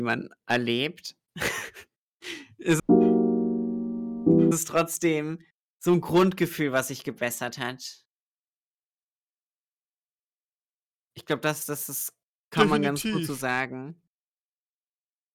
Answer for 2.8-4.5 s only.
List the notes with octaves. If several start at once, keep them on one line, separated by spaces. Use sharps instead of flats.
F#3 A#3 D#4 G4
E3 G3 B3 E4